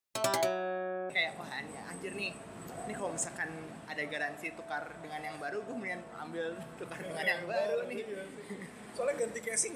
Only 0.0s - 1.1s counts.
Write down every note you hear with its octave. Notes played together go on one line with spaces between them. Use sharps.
A3
G3
E3
F#3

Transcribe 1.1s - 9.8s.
kayak wah anjir nih ini kalau misalkan ada garansi tukar dengan yang baru gue mendingan ambil tukar dengan yang baru nih Iya. Soalnya ganti casing